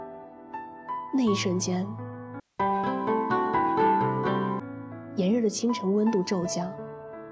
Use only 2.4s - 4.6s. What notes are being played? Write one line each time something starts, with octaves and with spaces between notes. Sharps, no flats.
G3 G5 B5
C4 E4
A3
D4 F#4
E3 G5 B5
G3 D4 A4
C3
G3 C4 F#4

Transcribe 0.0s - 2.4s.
那一瞬间，